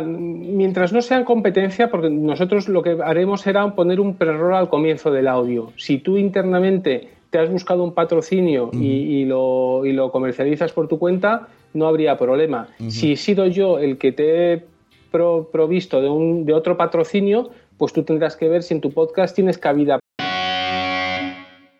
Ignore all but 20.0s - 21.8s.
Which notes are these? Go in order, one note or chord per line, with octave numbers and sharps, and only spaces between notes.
C#4 F#5